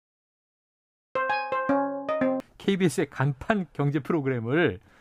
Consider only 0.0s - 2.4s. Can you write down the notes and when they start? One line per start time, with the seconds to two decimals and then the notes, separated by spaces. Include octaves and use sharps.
1.15 C5
1.30 G#5
1.52 C5
1.69 C#4
2.09 D#5
2.21 C4